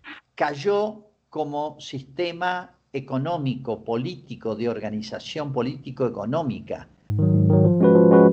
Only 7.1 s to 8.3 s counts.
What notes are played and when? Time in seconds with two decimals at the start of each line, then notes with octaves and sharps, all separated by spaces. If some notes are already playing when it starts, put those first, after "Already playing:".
Already playing: G#2
7.19 D#3 F#3
7.35 G#2
7.50 D#3 F#3
7.65 F3
7.80 G#3 C#4 F#4 B4
7.95 F3
8.11 G#3 C#4 F#4 B4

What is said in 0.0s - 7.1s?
cayó como sistema económico, político, de organización político-económica,